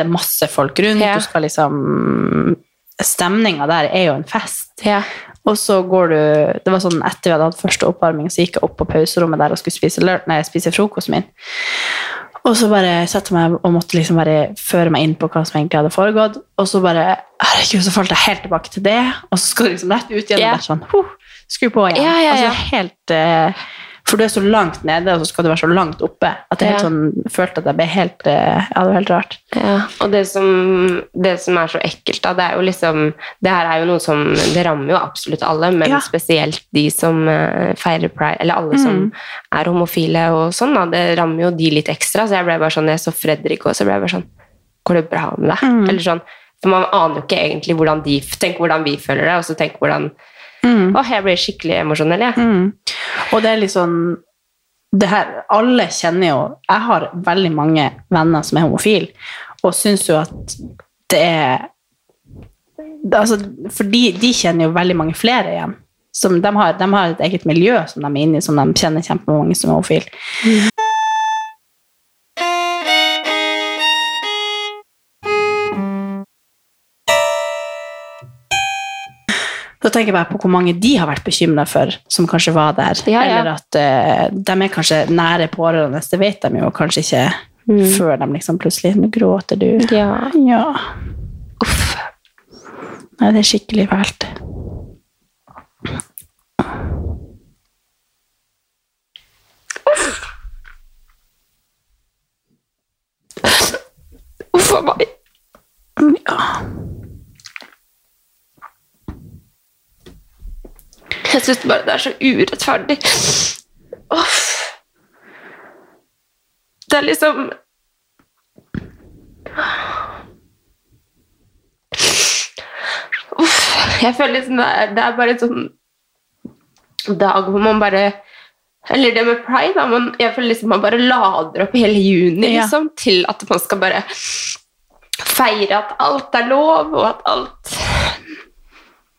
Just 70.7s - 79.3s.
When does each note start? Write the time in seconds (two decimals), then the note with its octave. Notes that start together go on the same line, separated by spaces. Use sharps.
70.78 A5
72.36 F4
72.83 D#4 F#5
73.24 D#4 G#4
73.79 A#5
74.22 G#4
75.25 G#4
75.75 G3
77.08 D5 E5 A#5 B5
78.51 G5 G#5